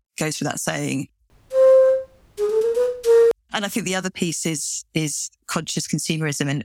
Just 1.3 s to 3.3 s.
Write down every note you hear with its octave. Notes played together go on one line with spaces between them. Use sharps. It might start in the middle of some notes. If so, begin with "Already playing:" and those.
C5
G#4
A4
A#4
B4
A#4